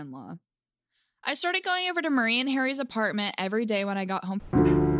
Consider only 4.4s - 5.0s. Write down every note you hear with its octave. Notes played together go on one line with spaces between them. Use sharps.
D2 D3 F3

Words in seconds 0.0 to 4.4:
in law. I started going over to Marie and Harry's apartment every day when I got home